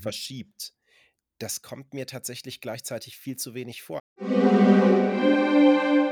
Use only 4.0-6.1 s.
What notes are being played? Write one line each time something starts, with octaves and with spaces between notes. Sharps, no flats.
G3 G#3 B3 C4 F#4 G4
D4 C5 G5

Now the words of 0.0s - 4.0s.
verschiebt, das kommt mir tatsächlich gleichzeitig viel zu wenig vor.